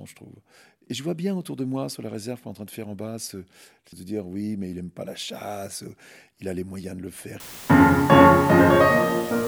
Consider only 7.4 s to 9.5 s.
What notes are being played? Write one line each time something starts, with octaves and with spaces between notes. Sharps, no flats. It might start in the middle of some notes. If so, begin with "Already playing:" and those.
F2 C#3 F3
F2 C#3 F3 C#5
F2 C#3 F3 D#5
C5
C#5
D#5
A#2 F3
A#2 A#4